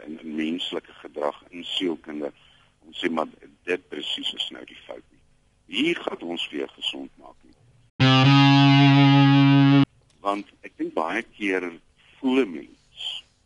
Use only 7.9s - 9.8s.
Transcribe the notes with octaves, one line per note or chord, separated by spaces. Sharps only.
C3
C#3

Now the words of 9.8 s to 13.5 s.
Want ek dink baie keer voel 'n mens